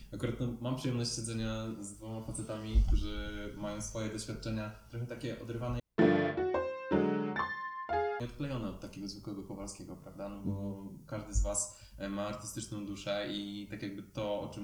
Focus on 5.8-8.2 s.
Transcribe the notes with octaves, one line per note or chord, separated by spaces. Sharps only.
G2 D3 D#3 F3 A3
F#4
C5
D3 F#3 G#3
C6 A6
G#4 F5